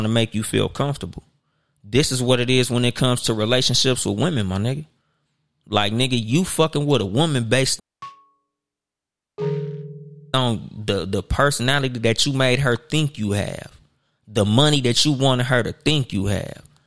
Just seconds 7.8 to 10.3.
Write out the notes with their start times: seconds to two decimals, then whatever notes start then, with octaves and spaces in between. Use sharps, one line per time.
8.02 C#6
9.38 D3 E3 G#4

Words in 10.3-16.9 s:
on the the personality that you made her think you have. The money that you wanted her to think you have.